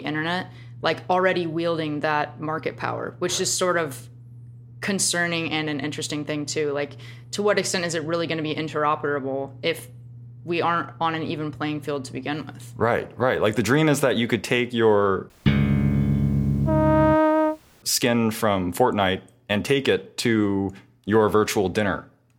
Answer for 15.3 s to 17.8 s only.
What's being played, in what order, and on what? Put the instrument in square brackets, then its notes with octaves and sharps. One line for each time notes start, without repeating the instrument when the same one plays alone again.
[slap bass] C#2 G2 D3
[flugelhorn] D#4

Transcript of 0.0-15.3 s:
internet like already wielding that market power which is sort of concerning and an interesting thing too. Like to what extent is it really going to be interoperable if we aren't on an even playing field to begin with? Right, right. Like the dream is that you could take your